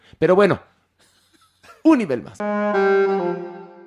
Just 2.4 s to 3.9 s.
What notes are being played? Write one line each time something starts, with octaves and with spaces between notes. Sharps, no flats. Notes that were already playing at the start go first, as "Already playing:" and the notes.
Already playing: G#3
G3
G3
F3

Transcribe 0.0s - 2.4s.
Pero bueno, un nivel más.